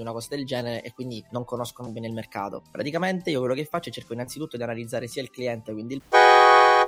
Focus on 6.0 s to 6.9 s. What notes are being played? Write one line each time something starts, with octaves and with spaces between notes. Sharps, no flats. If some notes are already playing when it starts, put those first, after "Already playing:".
F#4 G#4 B4 D#5 G5 C#6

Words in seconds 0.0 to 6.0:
una cosa del genere e quindi non conoscono bene il mercato. Praticamente io quello che faccio è cerco innanzitutto di analizzare sia il cliente, quindi il